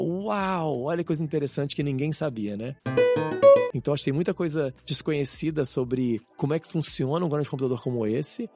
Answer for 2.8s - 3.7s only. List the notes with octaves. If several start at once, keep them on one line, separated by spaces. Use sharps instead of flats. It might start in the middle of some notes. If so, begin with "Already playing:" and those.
C3
B4
D#3
F#4
C#5
B4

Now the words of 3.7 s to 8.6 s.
Então acho que tem muita coisa desconhecida sobre como é que funciona um grande computador como esse.